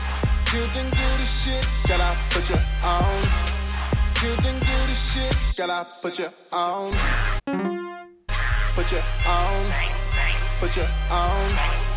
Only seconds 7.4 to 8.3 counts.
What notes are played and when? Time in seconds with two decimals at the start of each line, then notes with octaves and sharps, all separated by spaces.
7.47 C#4
7.53 F#3
7.59 G3
7.65 F4